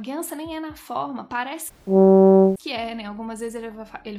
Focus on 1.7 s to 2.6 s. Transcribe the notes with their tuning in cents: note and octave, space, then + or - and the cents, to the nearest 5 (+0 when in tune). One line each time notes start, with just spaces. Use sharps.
G3 -35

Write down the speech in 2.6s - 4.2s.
que é, né? Algumas vezes ele vai, ele